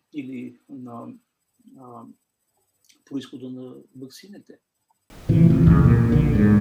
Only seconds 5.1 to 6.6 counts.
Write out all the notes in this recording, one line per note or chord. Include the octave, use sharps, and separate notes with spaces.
A2 C3 E3 F3
A1 C3
C2 F2 C#3
A#2
B1 D3
G#2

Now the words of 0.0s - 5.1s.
или на а, происхода на вакцините.